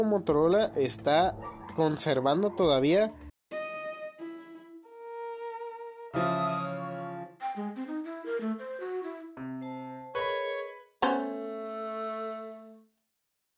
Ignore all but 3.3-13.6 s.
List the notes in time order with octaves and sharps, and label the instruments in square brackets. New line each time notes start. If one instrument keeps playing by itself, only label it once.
[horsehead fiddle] D#5
E4
[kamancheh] A#4
[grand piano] C#3 E3 F3 [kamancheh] E5 D#6
[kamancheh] C#5
[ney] G5
G#3
C4
D#4
E4
A#4
A3
C5
F#4
E4
[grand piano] C3
[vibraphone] C5 A5
[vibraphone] G#4 A#4 D#5 [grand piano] B4 B5 [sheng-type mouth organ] C#5 C#6
[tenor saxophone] A3 [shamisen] B3 C#4 C5